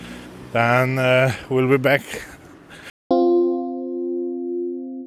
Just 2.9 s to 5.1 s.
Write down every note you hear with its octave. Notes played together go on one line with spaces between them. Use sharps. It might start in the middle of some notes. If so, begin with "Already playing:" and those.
C4 F4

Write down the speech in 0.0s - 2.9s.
Then uh, we'll be back.